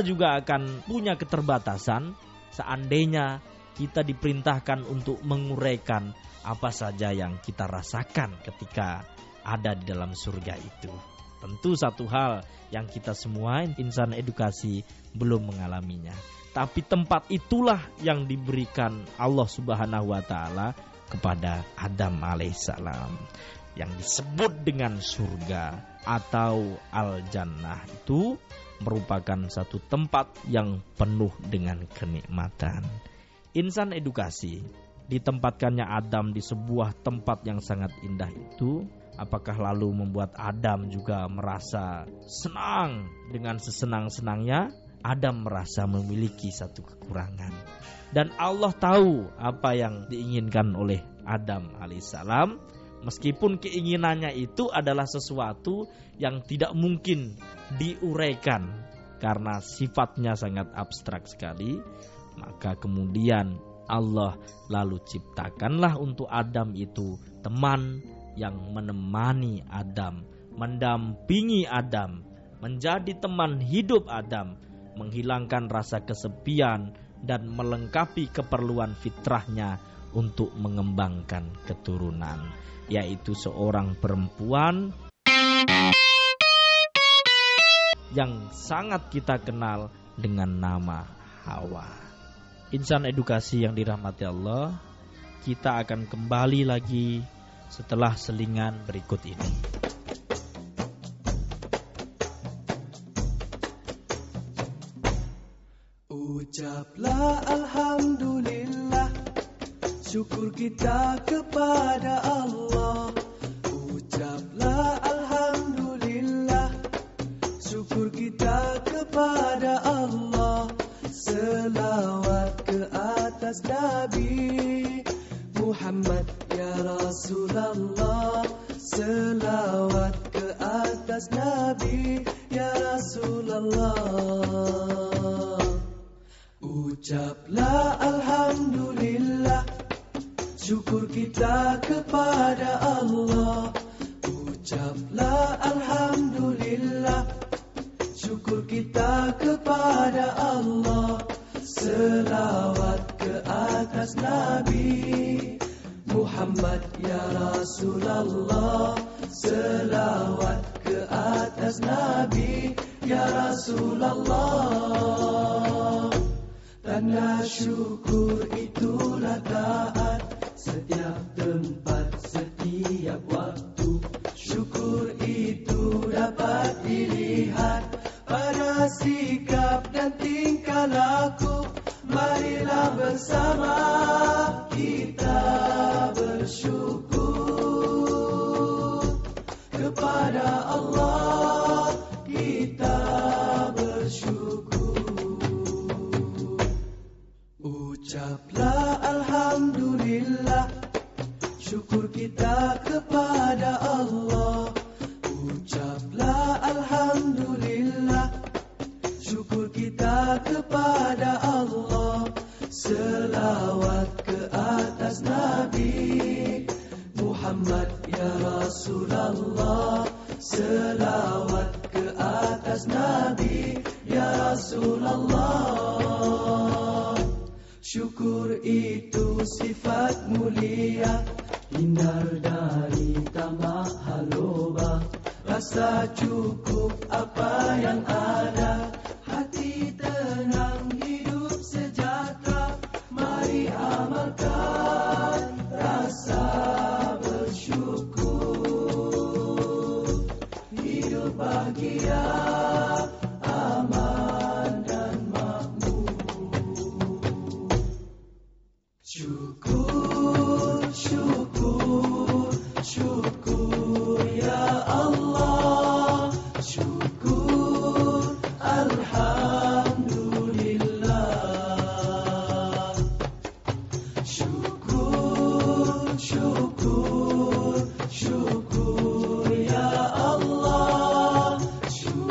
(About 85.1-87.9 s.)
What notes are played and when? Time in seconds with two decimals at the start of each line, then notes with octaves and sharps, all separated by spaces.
85.27 C4
85.69 F#2
85.93 C5
86.42 D#5
86.96 C#5
87.27 B4
87.59 E5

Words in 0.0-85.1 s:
juga akan punya keterbatasan seandainya kita diperintahkan untuk menguraikan apa saja yang kita rasakan ketika ada di dalam surga itu. Tentu satu hal yang kita semua insan edukasi belum mengalaminya. Tapi tempat itulah yang diberikan Allah Subhanahu wa taala kepada Adam alaihissalam yang disebut dengan surga atau al-jannah itu merupakan satu tempat yang penuh dengan kenikmatan. Insan edukasi ditempatkannya Adam di sebuah tempat yang sangat indah itu, apakah lalu membuat Adam juga merasa senang dengan sesenang-senangnya? Adam merasa memiliki satu kekurangan. Dan Allah tahu apa yang diinginkan oleh Adam alaihissalam. Meskipun keinginannya itu adalah sesuatu yang tidak mungkin diuraikan karena sifatnya sangat abstrak sekali, maka kemudian Allah lalu ciptakanlah untuk Adam itu teman yang menemani Adam, mendampingi Adam, menjadi teman hidup Adam menghilangkan rasa kesepian dan melengkapi keperluan fitrahnya untuk mengembangkan keturunan, yaitu seorang perempuan